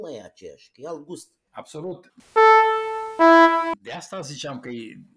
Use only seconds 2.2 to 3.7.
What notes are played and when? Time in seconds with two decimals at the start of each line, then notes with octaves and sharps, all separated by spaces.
2.37 A4
3.20 E4